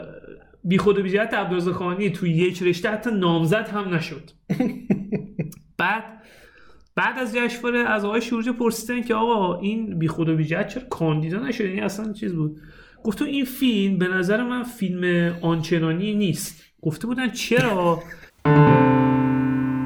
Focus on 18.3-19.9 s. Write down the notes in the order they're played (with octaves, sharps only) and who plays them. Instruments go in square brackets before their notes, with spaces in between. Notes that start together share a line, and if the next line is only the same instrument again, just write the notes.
[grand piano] D3
D3
C3